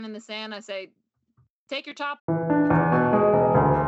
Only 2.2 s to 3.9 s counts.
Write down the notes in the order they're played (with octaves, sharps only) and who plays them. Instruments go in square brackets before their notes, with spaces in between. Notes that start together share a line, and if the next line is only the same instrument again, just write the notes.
[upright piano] E3
D4
E2
B2
G#3
E1
D2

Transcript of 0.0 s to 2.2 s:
in the sand i say take your top